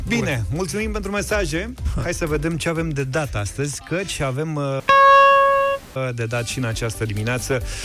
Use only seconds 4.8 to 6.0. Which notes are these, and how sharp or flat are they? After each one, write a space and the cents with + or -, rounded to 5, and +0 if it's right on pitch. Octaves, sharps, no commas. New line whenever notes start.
C#5 -10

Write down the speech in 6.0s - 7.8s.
de dat și în această dimineață